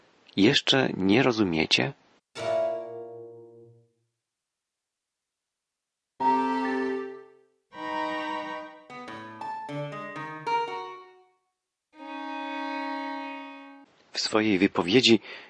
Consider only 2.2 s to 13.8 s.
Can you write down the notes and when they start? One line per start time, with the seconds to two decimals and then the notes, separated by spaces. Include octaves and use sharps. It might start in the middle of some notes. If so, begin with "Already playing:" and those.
2.35 A#2 A#3 E4 A#4 C#5 A5
6.20 C3 G4 A4 A#5
6.65 A6
7.74 D#4 B4 G5 A#5 B5 C#6
8.90 B3
9.08 A2
9.41 A5
9.69 D3
9.92 G#3
10.16 D#3
10.47 A#4
10.68 F#4
11.97 C#4 D#4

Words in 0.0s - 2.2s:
jeszcze nie rozumiecie?